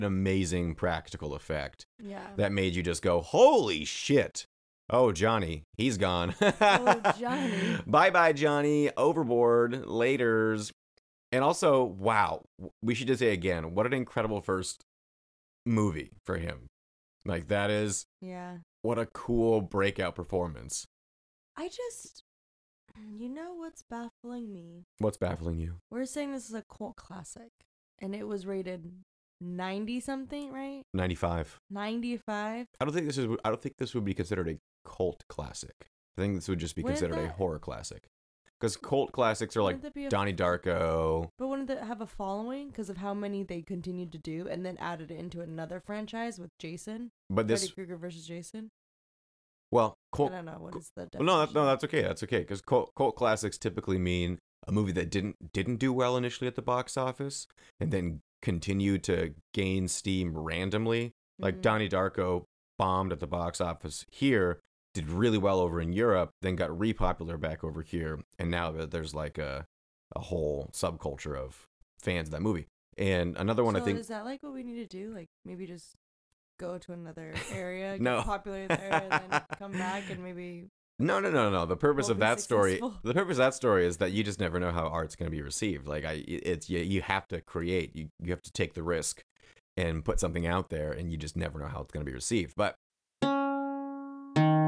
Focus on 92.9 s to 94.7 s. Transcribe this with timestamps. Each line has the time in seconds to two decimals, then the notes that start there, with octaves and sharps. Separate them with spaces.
93.22 C#4
94.36 D#3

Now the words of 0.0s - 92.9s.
amazing practical effect yeah. that made you just go holy shit oh johnny he's gone Oh, Johnny. bye bye johnny overboard laters and also wow we should just say again what an incredible first movie for him like that is yeah. what a cool breakout performance I just you know what's baffling me? what's baffling you We're saying this is a cult classic, and it was rated ninety something, right? 95 Ninety five. I don't think this is. I don't think this would be considered a cult classic. I think this would just be Wouldn't considered a horror classic. Because cult classics are like Wouldn't that be a- Donnie Darko. But wouldn't it have a following because of how many they continued to do and then added it into another franchise with Jason? But this- Freddy Krueger versus Jason. Well, cult. I don't know what is the. Well, no, that, no, that's okay. That's okay because cult, cult classics typically mean a movie that didn't didn't do well initially at the box office and then continued to gain steam randomly. Like Mhm. Donnie Darko bombed at the box office here, did really well over in Europe, then got repopular back over here, and now that there's like a a whole subculture of fans of that movie. And another one so I think is that like what we need to do? Like maybe just go to another area, get No. popular there, and then come back and maybe. No, no, no, no. The purpose of that story, the purpose of that story is that you just never know how art's going to be received. Like I, it's you, you have to create. You you have to take the risk and put something out there, and you just never know how it's going to be received. But